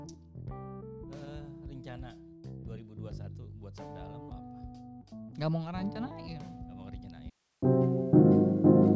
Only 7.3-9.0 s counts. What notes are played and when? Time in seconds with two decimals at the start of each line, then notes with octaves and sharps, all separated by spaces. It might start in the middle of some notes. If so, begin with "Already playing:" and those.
7.62 C3 F#3 C4
8.13 G#2 D#3 F#3 C4 F4
8.64 G#2 D#3 F#3 C4 F4